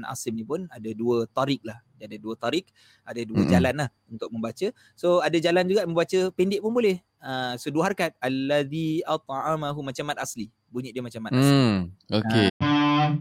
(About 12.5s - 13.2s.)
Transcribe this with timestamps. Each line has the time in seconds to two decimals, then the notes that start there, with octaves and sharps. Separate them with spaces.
12.61 D3